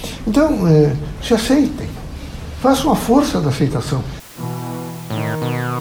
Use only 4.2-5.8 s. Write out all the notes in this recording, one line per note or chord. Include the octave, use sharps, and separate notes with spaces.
B2 E3
A2 D#3
B2